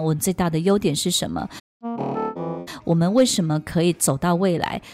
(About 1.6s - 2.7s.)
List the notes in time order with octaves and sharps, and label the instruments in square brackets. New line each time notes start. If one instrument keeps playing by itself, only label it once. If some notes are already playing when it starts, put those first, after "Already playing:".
[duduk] A#3
[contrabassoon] D1 [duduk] C#3
[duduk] A4
[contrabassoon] F2 [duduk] E3